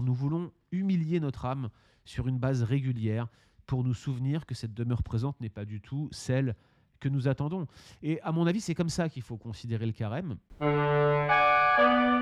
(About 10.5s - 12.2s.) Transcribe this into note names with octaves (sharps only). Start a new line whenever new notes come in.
D3
D5 F#5 G#5
B3 D5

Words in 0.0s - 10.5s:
Nous voulons humilier notre âme sur une base régulière pour nous souvenir que cette demeure présente n'est pas du tout celle que nous attendons. Et à mon avis, c'est comme ça qu'il faut considérer le carême.